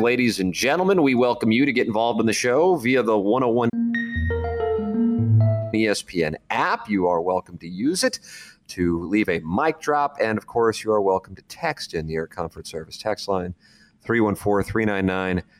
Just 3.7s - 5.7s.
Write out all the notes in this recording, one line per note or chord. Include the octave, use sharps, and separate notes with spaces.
A#3
A#6
E2
A#4
F5
A4
G#3
A#3
A2
E5